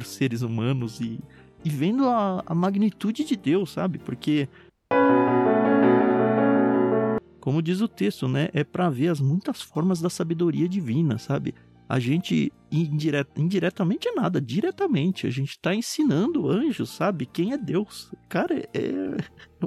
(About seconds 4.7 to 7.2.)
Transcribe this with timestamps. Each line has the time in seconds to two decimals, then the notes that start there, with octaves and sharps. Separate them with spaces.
4.91 C#4 B4
5.09 B2
5.27 B2
5.45 A3
5.65 C#4
5.83 B2
6.00 B2
6.19 A3
6.38 C#4
6.55 B2
6.74 B2
6.91 A3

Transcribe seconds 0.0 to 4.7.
os seres humanos e, e vendo a, a magnitude de Deus, sabe? Porque,